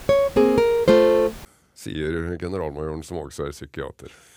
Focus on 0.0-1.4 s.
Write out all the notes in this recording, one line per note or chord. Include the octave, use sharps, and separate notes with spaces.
C#5
A#3 C4 G#4
A#4
A3 F4 C5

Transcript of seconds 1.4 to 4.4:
Sier generalmajoren som også er psykiater.